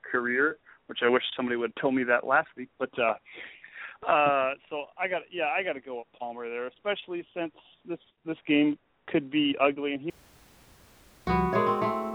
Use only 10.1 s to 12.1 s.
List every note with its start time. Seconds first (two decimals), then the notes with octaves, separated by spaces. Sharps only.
11.27 C#2 F3 G3 B3 F#4
11.53 G#3 A#4 C#5 E5
11.67 C4
11.81 A3 C4 E4